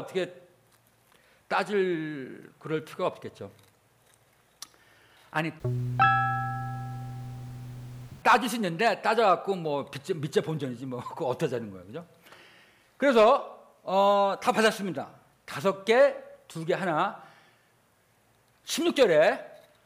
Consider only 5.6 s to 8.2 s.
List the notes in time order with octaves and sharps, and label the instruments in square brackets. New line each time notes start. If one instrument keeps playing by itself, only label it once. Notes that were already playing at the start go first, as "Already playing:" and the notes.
[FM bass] B2
[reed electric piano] G5 E6 G#6